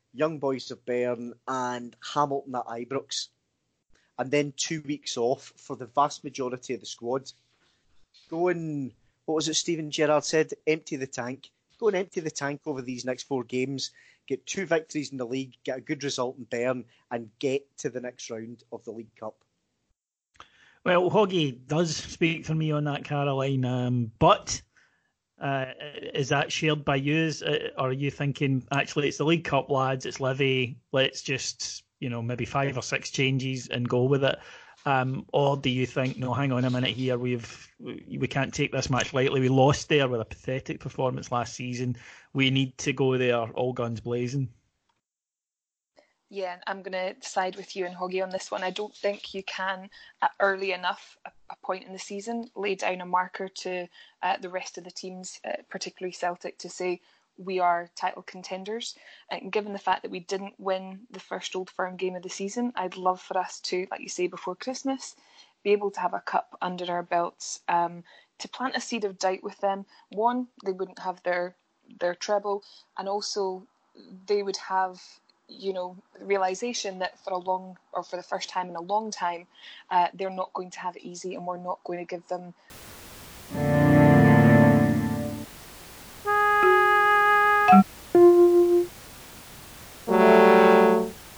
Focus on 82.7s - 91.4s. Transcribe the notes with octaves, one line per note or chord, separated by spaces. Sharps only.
F2 A2 D3 A#3 D4
G#4
F#4
G3 F#5
F4
F#3 G3 A3